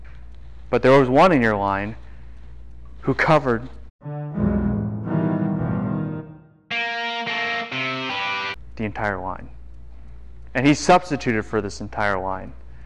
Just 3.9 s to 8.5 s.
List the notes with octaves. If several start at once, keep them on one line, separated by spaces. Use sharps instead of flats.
D3
B1 F2 B2 E3 G3 G#3
A1
B2 D#3 E3 F#3 G3
A1 E2 G2 B2 E3 F3
D#3
A#3
A#3 A4
C3
G4 B4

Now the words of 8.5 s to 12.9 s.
the entire line. And he substituted for this entire line.